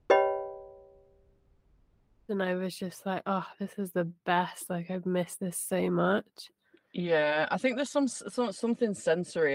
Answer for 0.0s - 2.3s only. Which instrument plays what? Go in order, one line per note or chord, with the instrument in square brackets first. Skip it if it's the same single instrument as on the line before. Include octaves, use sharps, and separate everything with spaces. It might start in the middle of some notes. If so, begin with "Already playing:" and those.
[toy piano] G4 B4 C#5 D#5 G5 B5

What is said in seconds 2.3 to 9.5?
and I was just like, "Oh, this is the best! Like, I've missed this so much." Yeah, I think there's some, some something sensory